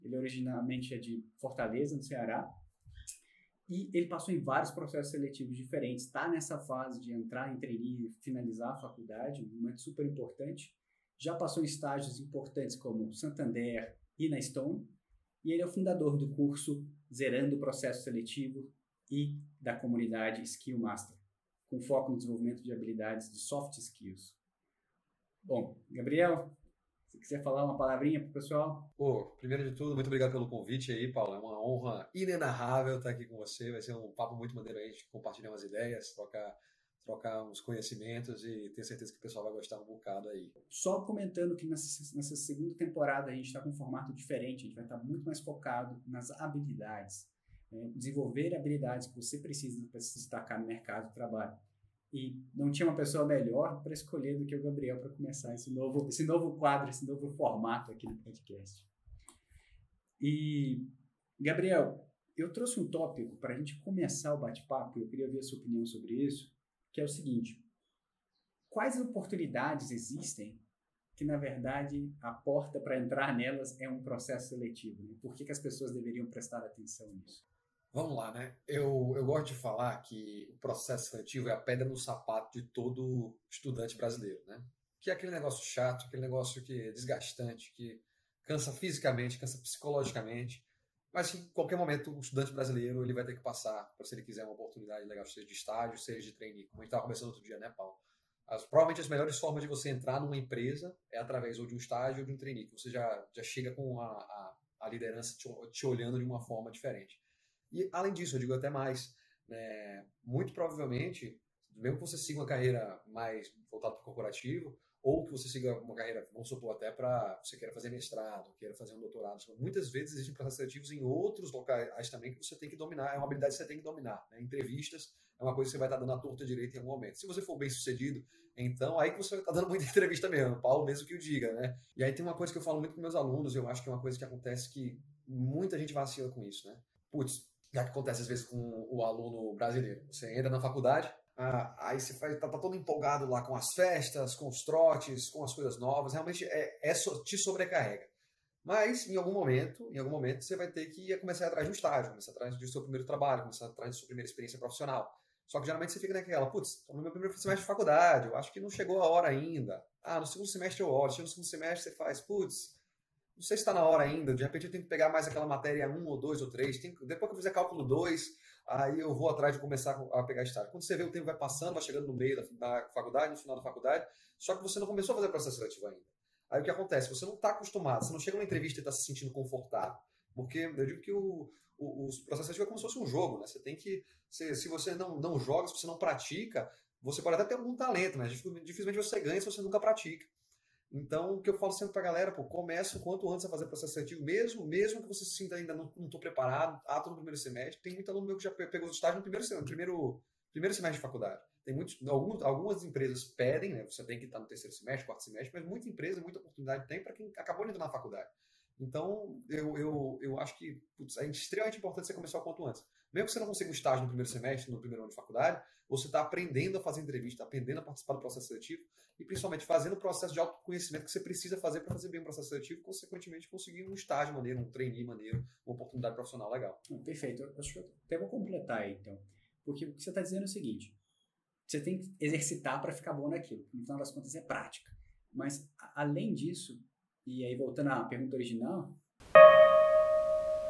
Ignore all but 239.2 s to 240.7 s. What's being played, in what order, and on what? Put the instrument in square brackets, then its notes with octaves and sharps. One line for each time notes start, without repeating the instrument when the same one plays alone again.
[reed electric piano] C#5 D#5